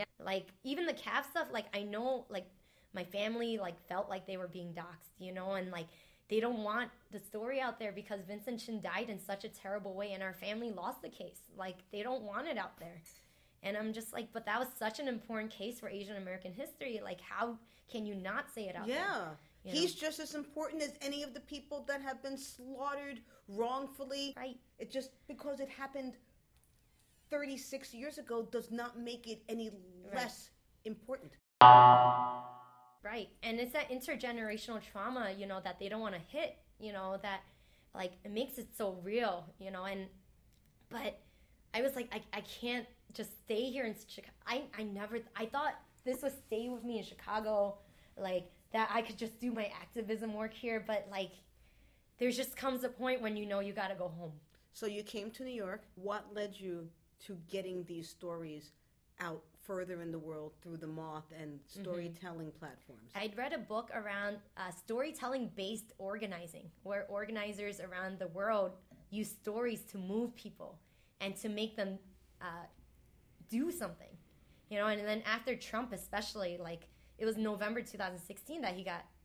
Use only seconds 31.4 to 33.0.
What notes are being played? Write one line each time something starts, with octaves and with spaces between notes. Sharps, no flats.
B2